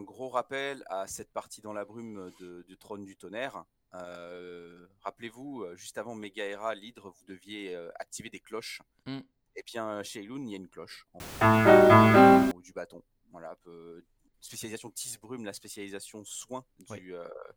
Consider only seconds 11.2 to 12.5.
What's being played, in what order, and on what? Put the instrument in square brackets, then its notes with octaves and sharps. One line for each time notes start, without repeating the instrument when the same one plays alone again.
[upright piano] A2
G3 D#4 F#4
A2
G3 C4